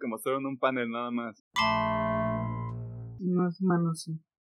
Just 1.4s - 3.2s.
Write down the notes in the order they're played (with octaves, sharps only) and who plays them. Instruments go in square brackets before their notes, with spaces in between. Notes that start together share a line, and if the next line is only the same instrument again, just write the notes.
[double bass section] A#1 [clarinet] A3 [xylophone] A5 D6 [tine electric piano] B5 C6